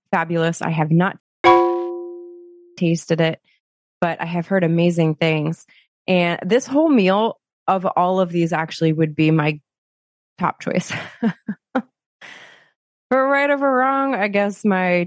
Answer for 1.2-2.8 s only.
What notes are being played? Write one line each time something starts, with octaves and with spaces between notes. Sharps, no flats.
F4 C5 F#5 B5 C#6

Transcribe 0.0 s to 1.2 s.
fabulous. I have not